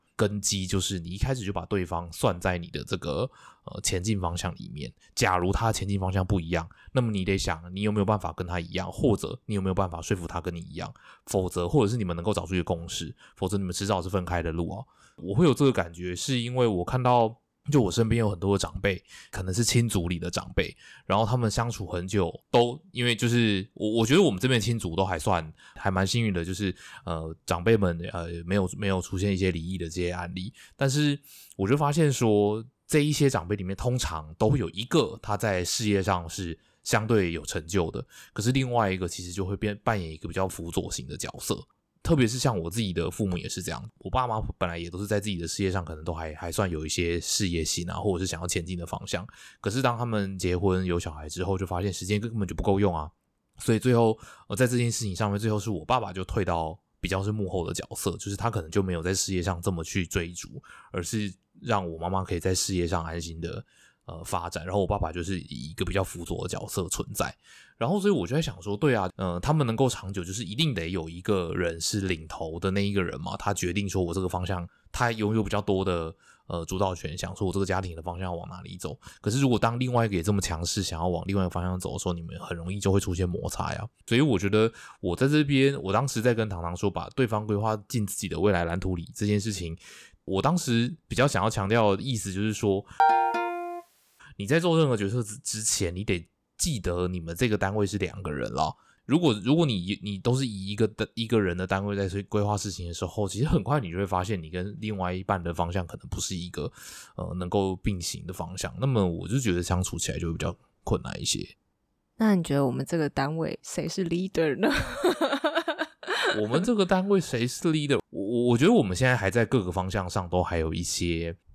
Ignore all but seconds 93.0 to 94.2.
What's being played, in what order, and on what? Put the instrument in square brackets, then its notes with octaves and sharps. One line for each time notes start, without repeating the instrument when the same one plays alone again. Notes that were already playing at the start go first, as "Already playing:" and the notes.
Already playing: [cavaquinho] A#4 G5
F4
F4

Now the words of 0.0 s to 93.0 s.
根基就是你一开始就把对方算在你的这个呃前进方向里面。假如他前进方向不一样，那么你得想你有没有办法跟他一样，或者你有没有办法说服他跟你一样。否则，或者是你们能够找出一个公式，否则你们迟早是分开的路啊。我会有这个感觉，是因为我看到。就我身边有很多的长辈，可能是亲族里的长辈，然后他们相处很久，都因为就是我，我觉得我们这边亲族都还算还蛮幸运的，就是呃长辈们呃没有没有出现一些离异的这些案例，但是我就发现说这一些长辈里面，通常都会有一个他在事业上是相对有成就的，可是另外一个其实就会变扮演一个比较辅佐型的角色。特别是像我自己的父母也是这样，我爸妈本来也都是在自己的事业上，可能都还还算有一些事业心啊，或者是想要前进的方向。可是当他们结婚有小孩之后，就发现时间根本就不够用啊，所以最后呃在这件事情上面，最后是我爸爸就退到比较是幕后的角色，就是他可能就没有在事业上这么去追逐，而是让我妈妈可以在事业上安心的。呃，发展，然后我爸爸就是以一个比较辅佐的角色存在，然后所以我就在想说，对啊，呃，他们能够长久，就是一定得有一个人是领头的那一个人嘛，他决定说我这个方向，他拥有比较多的呃主导权，想说我这个家庭的方向要往哪里走。可是如果当另外一个也这么强势，想要往另外一个方向走的时候，你们很容易就会出现摩擦呀。所以我觉得我在这边，我当时在跟糖糖说，把对方规划进自己的未来蓝图里这件事情。我当时比较想要强调的意思就是说，